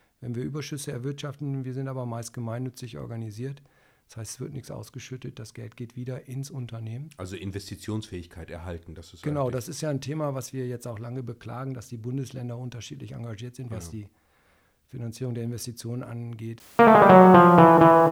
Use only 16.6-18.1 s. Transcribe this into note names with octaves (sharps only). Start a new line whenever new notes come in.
A#3
A3
G#3
G3
F#3
F3
E3
E3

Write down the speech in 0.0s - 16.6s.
wenn wir Überschüsse erwirtschaften. Wir sind aber meist gemeinnützig organisiert. Das heißt, es wird nichts ausgeschüttet, das Geld geht wieder ins Unternehmen. Also Investitionsfähigkeit erhalten, das ist Genau, das ist ja ein Thema, was wir jetzt auch lange beklagen, dass die Bundesländer unterschiedlich engagiert sind, was ja. die Finanzierung der Investitionen angeht.